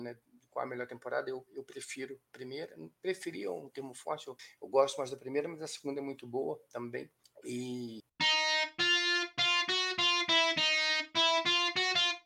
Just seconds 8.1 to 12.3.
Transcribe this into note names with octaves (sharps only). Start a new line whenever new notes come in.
D#4
F4
F4
F#4
F4
E4
D#4
E4
F4
F#4
F4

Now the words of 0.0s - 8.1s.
né? qual a melhor temporada, eu, eu prefiro primeira. Preferia um termo forte, eu, eu gosto mais da primeira, mas a segunda é muito boa também. E,